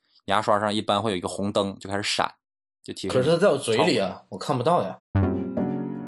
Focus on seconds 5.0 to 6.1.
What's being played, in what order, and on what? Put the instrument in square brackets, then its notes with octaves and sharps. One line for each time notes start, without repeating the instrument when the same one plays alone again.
[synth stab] G2
[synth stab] F#2 [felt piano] A#2 G3 C4
[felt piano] C#3 F#3 A#3 D4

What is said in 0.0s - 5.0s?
牙刷上一般会有一个红灯就开始闪，就提示。可是它在我嘴里啊，我看不到呀。